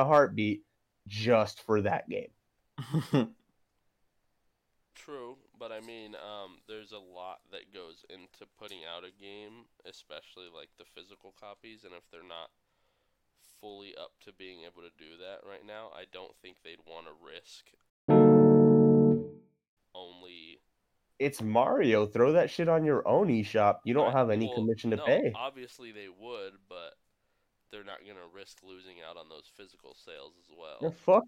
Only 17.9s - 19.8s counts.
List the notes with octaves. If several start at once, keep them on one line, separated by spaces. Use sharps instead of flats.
D3 F#3 G3 A#3 D#4 A4